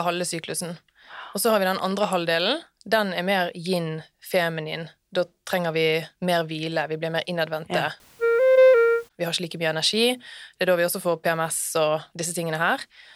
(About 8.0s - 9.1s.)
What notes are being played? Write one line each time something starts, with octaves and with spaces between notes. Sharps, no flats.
A#4
C5
C5
A#4